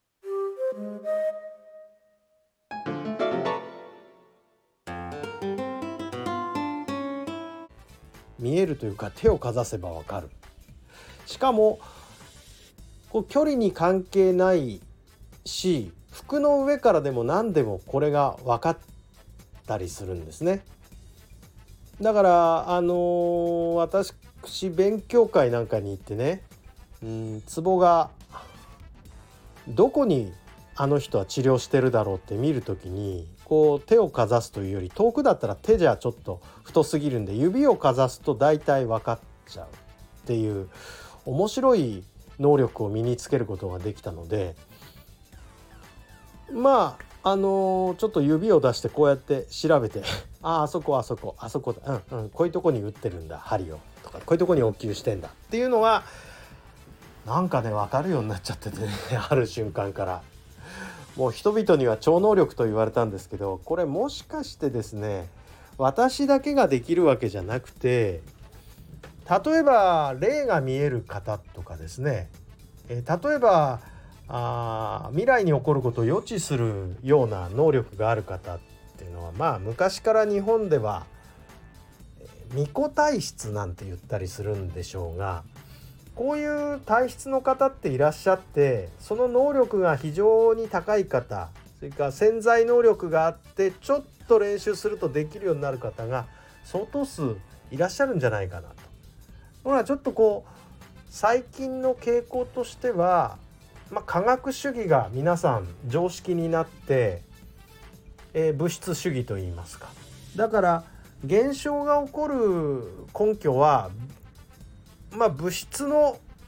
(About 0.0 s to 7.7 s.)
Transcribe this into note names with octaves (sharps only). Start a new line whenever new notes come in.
G4
C5
G#3
D#5
G#5
D3 F3
A3
E4 F#4 A4 D5 E5 F5
C3 F3 F#3
A4 B4 D5 A5 A#5 C#6
F2
D3
A#4
G3
C4
E4
E4
B2
F4
D4
C#4
E4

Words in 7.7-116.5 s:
見えるというか手をかざせばわかる。しかもこう距離に関係ないし服の上からでも何でもこれが分かったりするんですね。だからあのー、私勉強会なんかに行ってねうん壺がどこにあの人は治療してるだろうって見る時にこう手をかざすというより遠くだったら手じゃちょっと太すぎるんで指をかざすと大体分かっちゃうっていう面白い能力を身につけることができたのでまああのー、ちょっと指を出してこうやって調べてああそこあそこあそこだ。うんうんこういうとこに打ってるんだ針を。とかこういうとこにお給してんだ。っていうのがなんかね分かるようになっちゃっててねある瞬間から。もう人々には超能力と言われたんですけどこれもしかしてですね私だけができるわけじゃなくて例えば霊が見える方とかですね、え例えばあ未来に起こることを予知するような能力がある方っていうのはまあ昔から日本では巫女体質なんて言ったりするんでしょうがこういう体質の方っていらっしゃってその能力が非常に高い方それから潜在能力があってちょっと練習するとできるようになる方が相当数いらっしゃるんじゃないかなと。ほらちょっとこう最近の傾向としてはまあ、科学主義が皆さん常識になって、えー、物質主義といいますか。だから現象が起こる根拠は、まあ、物質の